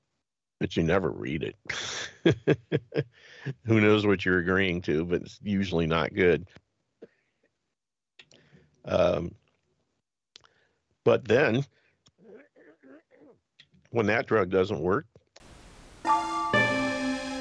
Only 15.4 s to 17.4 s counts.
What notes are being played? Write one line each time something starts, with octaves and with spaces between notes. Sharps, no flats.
E4 F5 A5 D6
C4 D5 G#5